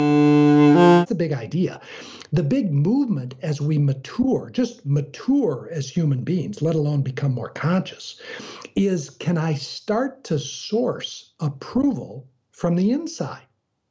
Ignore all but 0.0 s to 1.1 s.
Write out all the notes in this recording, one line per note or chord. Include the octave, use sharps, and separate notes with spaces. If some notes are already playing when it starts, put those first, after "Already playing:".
Already playing: D3
F3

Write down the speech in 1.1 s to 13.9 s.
the big idea. The big movement as we mature, just mature as human beings, let alone become more conscious, is can I start to source approval from the inside?